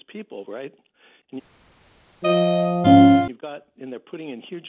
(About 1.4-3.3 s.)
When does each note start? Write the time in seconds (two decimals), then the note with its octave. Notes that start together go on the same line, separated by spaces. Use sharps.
2.25 F3 D#5
2.84 G#2 C#4 F4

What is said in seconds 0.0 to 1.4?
people, right? And